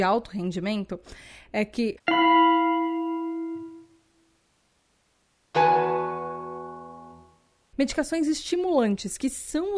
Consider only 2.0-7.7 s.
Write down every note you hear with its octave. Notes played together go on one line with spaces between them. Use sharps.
E4 F5 B5
E2 F#4 B4 G#5 A5